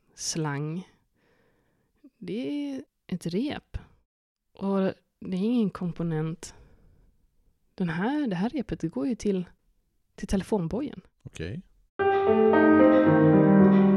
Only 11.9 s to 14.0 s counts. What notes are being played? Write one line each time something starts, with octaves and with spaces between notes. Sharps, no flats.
G4
A3
D#4
C4
D#3
G3
F#4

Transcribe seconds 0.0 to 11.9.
slang. Det är ett rep. Och det är ingen komponent. Den här, det här repet det går ju till, till telefonbojen Okej.